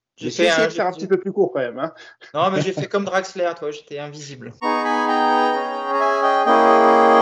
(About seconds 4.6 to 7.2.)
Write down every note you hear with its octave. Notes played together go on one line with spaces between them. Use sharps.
B3 D#4 G#4 A#5 C#6
G#5 B5
G5 A#5
C#4 G#4
A#5
E5 G#5
D#5 G5
A#3 C#4 E4 G#4 D#5 G5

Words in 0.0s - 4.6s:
J'ai essayé de faire un petit peu plus court quand même. Hein. Non, mais j'ai fait comme Draxler, toi, j'étais invisible.